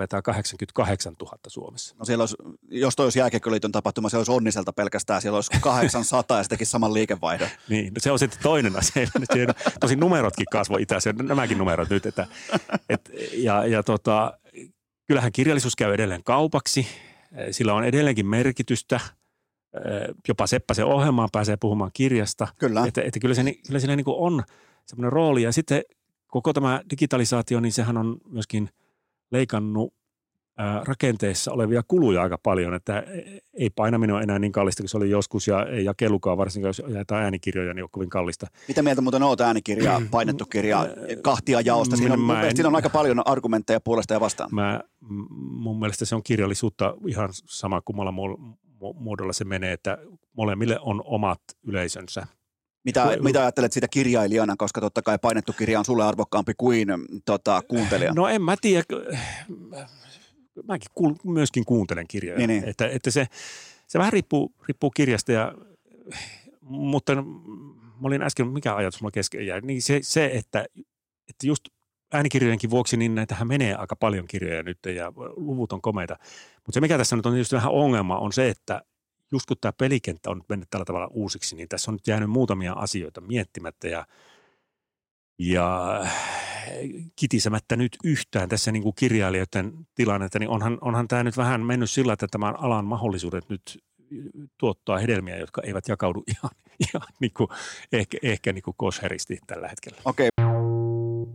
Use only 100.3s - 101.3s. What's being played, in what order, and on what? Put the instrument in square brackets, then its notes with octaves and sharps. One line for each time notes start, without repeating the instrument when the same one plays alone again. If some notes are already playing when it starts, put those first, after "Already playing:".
[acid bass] A#2